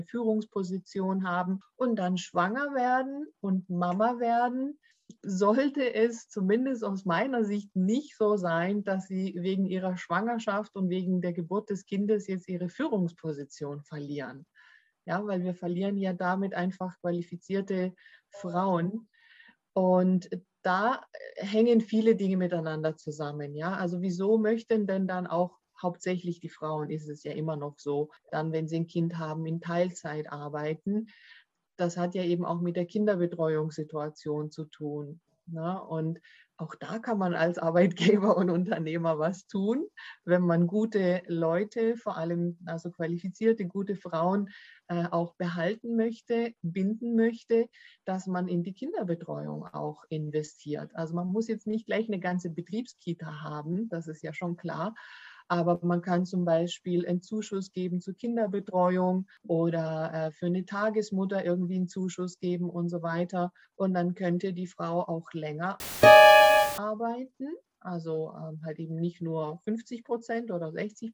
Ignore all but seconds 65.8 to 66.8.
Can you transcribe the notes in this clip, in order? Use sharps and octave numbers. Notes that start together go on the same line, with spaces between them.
D5 D#5 G#5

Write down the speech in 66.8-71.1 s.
arbeiten. Also ähm, halt eben nicht nur 50 Prozent oder 60